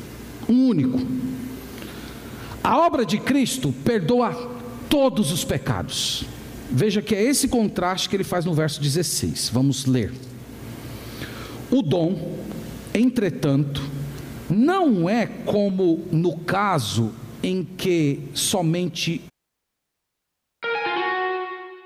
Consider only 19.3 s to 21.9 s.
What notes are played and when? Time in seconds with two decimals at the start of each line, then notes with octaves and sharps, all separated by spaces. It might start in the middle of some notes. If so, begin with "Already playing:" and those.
20.64 A#4
20.75 G#5
20.86 F4
20.97 F#4